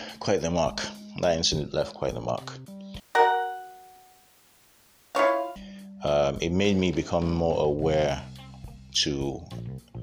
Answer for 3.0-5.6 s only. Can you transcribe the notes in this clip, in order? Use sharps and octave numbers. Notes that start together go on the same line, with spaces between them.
F#4 A#4 F#5
E4 F4 C#5 F5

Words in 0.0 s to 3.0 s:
quite the mark. That incident left quite the mark